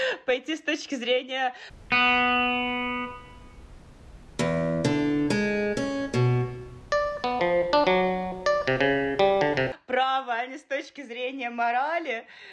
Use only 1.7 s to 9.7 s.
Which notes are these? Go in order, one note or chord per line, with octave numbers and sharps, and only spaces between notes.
B3
E2
D3
G#3
C#4
B2
D5
B3
F3
D4
F#3
D5
C3
C#3
G3
D3
C3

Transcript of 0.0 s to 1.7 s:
пойти с точки зрения